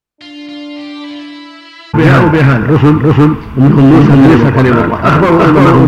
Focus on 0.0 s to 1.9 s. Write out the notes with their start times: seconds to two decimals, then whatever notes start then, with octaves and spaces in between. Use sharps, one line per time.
0.21 D4 F4
0.49 F4
0.76 G4
1.04 E4
1.11 F4
1.19 E4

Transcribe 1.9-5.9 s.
بها بهذا رسل رسل ومنهم موسى موسى كلمة الله. أخبروا انه